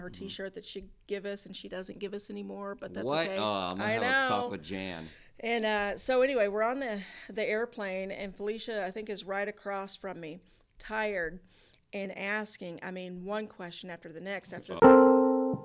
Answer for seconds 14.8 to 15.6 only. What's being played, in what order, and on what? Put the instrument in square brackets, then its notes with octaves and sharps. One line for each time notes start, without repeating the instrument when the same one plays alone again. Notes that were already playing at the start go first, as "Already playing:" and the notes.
[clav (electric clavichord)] C4 A4 A#4